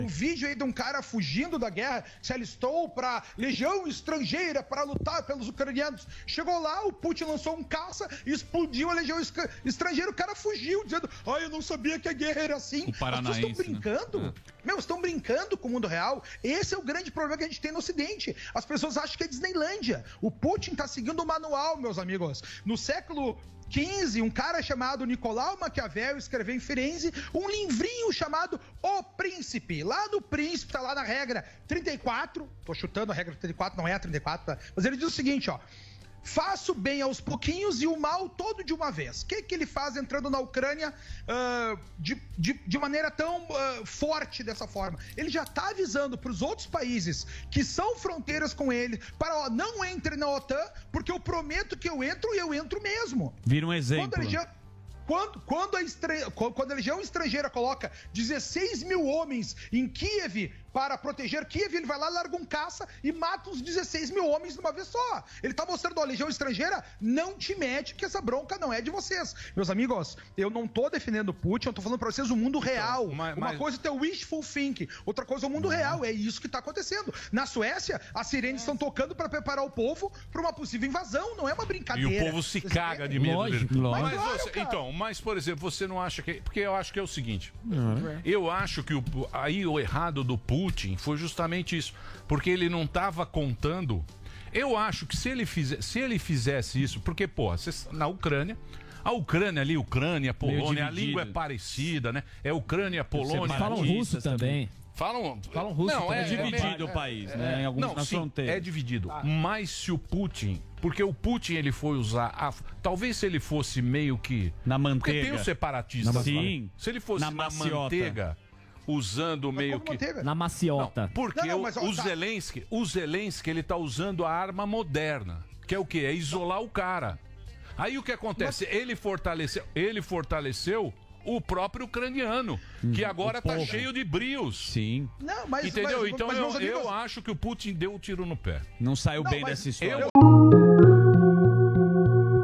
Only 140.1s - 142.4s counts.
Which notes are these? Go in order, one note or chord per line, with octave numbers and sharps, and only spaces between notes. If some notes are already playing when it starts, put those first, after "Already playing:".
C#4
A#2 D#4
F3 G#4
F4
A#2 F#4
F3
A#2
F3
A#2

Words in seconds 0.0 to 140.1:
o vídeo aí de um cara fugindo da guerra, se alistou pra legião estrangeira para lutar pelos ucranianos. Chegou lá, o Putin lançou um caça e explodiu a legião estrangeira. O cara fugiu, dizendo: Ai, eu não sabia que a guerra era assim. O As pessoas paranaense, estão brincando. né? Meu, estão brincando com o mundo real. Esse é o grande problema que a gente tem no Ocidente. As pessoas acham que é Disneylândia. O Putin tá seguindo o manual, meus amigos. No século XV, um cara chamado Nicolau Maquiavel escreveu em Firenze um livrinho chamado O Príncipe. Lá no Príncipe, tá lá na regra 34. Tô chutando a regra 34, não é a 34, tá? mas ele diz o seguinte, ó. Faço bem aos pouquinhos e o mal todo de uma vez. O que, que ele faz entrando na Ucrânia ah, de, de, de maneira tão ah, forte dessa forma? Ele já está avisando para os outros países que são fronteiras com ele para ó, não entre na OTAN, porque eu prometo que eu entro e eu entro mesmo. Vira um exemplo. legião, quando, quando a, estra- quando a legião estrangeira coloca 16 mil homens em Kiev para proteger Kiev, ele vai lá, larga um caça e mata uns 16 mil homens de uma vez só. Ele tá mostrando, ó, a legião estrangeira, não te mete que essa bronca não é de vocês. Meus amigos, eu não tô defendendo o Putin, eu tô falando pra vocês o mundo real. Uma mas- coisa é ter o wishful thinking, outra coisa é o mundo real. É isso que tá acontecendo. Na Suécia, as sirenes estão tocando para preparar o povo para uma possível invasão, não é uma E brincadeira. o povo se caga de medo Lógico, lógico. Mas Claro, você- então, mas por exemplo, você não acha que. Porque eu acho que é o seguinte. Uhum. Eu acho que o, aí o errado do Putin foi justamente isso. Porque ele não estava contando. Eu acho que se ele, fizer, se ele fizesse isso, porque, pô, na Ucrânia. A Ucrânia ali, Ucrânia, Polônia, a língua é parecida, né? É Ucrânia, Polônia. Falam russo também. Falam, Falam russo não, também. é, É dividido é- o país, é- né, em alguns- não, sim, fronteiras. É dividido. Mas se o Putin, porque o Putin ele foi usar, a- talvez se ele fosse meio que na porque tem manteiga. os separatistas, Na- lá. Sim. Se ele fosse Na na, maciota. manteiga, usando meio que Na maciota. Não, porque Não, não, o- mas, ó, o tá. Zelensky, o Zelensky ele tá usando a arma moderna, que é o quê? É isolar o cara. Aí o que acontece? Ele fortaleceu, ele fortaleceu o próprio ucraniano, que agora tá cheio de brios. Sim. Não, mas- Entendeu? mas- então mas, eu, amigos- eu acho que o Putin deu o tiro no pé. Não saiu Não, bem mas- dessa história. Meus